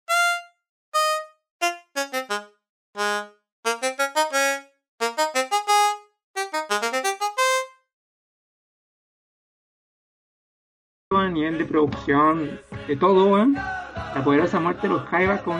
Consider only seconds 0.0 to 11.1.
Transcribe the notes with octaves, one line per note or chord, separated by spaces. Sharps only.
F5
D#5
F4
C#4
C4
G#3
G#3
A#3
C4
C#4
D#4
C#4
A#3
D#4
C4
G#4
G#4
G4
D#4
G#3
A#3
C4
G4
G#4
C5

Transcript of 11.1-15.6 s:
weón, a nivel de producción, de todo, weón. La poderosa muerte de los Jaivas, como